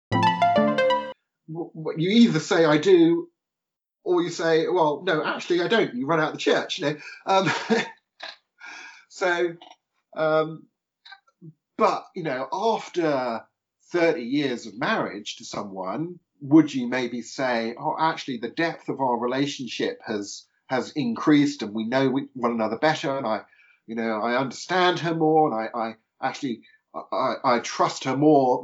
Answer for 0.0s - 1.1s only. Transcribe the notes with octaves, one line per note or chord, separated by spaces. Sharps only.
A2 F3 C4 B5
A5
B5
F5
D3 A3 D4 D5
C5
C5
B5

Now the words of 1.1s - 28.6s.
You either say I do, or you say well no actually I don't. You run out of the church. You know. Um, so, um, but you know after 30 years of marriage to someone, would you maybe say, oh, actually, the depth of our relationship has has increased, and we know one another better, and I, you know, I understand her more, and I, I actually I, I trust her more